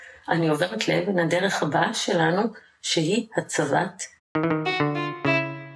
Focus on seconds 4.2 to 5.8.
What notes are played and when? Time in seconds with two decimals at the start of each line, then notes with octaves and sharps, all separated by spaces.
4.35 D#3
4.43 E3
4.50 D#3
4.66 F#4
4.80 D3
4.95 F4
5.25 C#3 E4